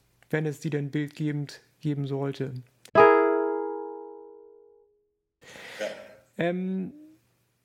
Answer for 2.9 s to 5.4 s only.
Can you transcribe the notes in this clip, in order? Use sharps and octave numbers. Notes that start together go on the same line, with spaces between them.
E4 G#4 A#4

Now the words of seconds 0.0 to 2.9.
wenn es die denn bildgebend geben sollte.